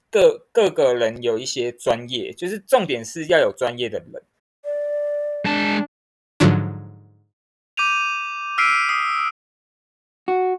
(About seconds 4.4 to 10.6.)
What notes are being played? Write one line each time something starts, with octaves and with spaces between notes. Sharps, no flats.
D5
G#3 D4 A5
G#2 D3 F3 F#3 D4
D6 G6 D#7 F7
E6 F6 B6 C7 D7 D#7
D#6 C7
F#4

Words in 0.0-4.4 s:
各各个人有一些专业，就是重点是要有专业的人，